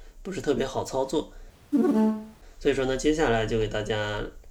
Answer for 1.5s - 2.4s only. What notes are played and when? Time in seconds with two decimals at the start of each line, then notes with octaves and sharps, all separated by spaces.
1.73 D4
1.78 A#3
1.83 F#4
1.88 D4
1.93 A3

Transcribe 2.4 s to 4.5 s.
所以说呢，接下来就给大家